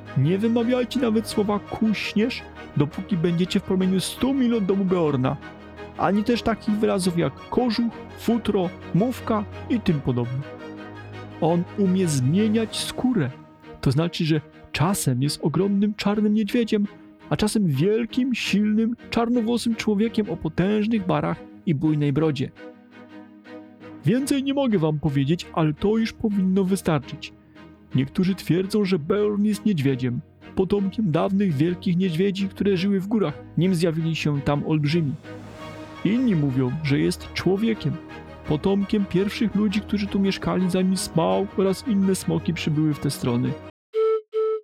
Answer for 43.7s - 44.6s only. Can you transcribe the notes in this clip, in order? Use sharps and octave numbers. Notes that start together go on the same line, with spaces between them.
A4
A4